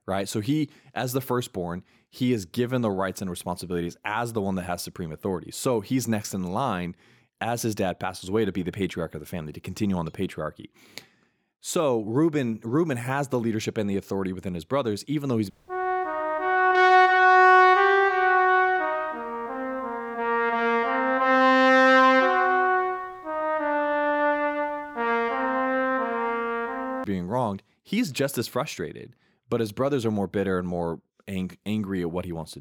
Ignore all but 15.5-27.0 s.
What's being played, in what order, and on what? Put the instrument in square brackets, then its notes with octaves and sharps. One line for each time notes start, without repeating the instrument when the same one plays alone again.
[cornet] F#4
D#4
F#4
F#4
F#4
G4
F#4
D#4
A#3
C4
A#3
A#3
A#3
C4
C4
F#4
D#4
D4
A#3
C4
A#3
C4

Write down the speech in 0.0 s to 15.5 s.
Right. So he, as the firstborn, he is given the rights and responsibilities as the one that has supreme authority. So he's next in line as his dad passes away to be the patriarch of the family, to continue on the patriarchy. So Reuben, Reuben has the leadership and the authority within his brothers, even though he's